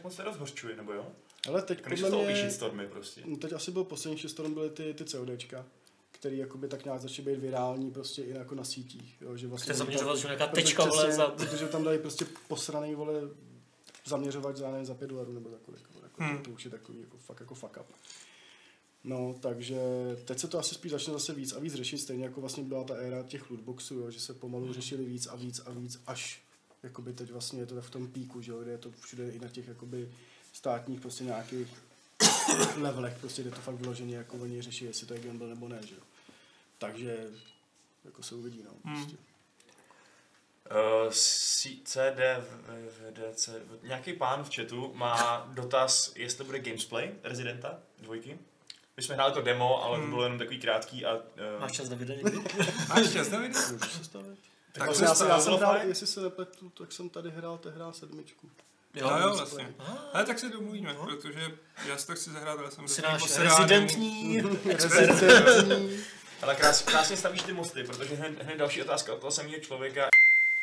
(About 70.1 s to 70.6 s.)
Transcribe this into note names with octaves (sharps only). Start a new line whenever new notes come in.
C7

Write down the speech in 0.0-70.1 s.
moc nerozhořčuje, nebo jo? Ale teď Když podle jsou mě, stormy prostě. no teď asi byl poslední shitstorm byly ty, ty CODčka, který jakoby tak nějak začaly být virální prostě i jako na sítích, jo, že vlastně... Chce zaměřovat, že nějaká Protože tečka, vole, za... Protože tam dají prostě posraný, vole, zaměřovat za, nevím, za pět dolarů nebo za kolik. Jako, Hmm. To už je takový jako, fakt jako fuck up. No, takže teď se to asi spíš začne zase víc a víc řešit, stejně jako vlastně byla ta éra těch lootboxů, jo, že se pomalu řešili víc a víc a víc, až jakoby teď vlastně je to v tom píku, že jo, kde je to všude i na těch jakoby státních prostě nějakých levelech, prostě kde to fakt vyloženě jako oni řeší, jestli to je gamble nebo ne, že jo. Takže jako se uvidí, no. Hmm. Prostě. Uh, CD, VDC, nějaký pán v chatu má dotaz, jestli bude gamesplay Residenta dvojky. My jsme hráli to demo, ale to bylo jenom takový krátký a... Uh, Máš čas, Davide, někdy? Máš čas, se stavit? Tak vlastně se já, jsem, já jsem hrál, jestli se nepletu, tak jsem tady hrál tehdy sedmičku. Jo, jo, vlastně. Ale tak se domluvíme, protože já si to chci zahrát, ale jsem Jsi náš Rezidentní. ale krás, krásně stavíš ty mosty, protože hned, hned další otázka od toho samého člověka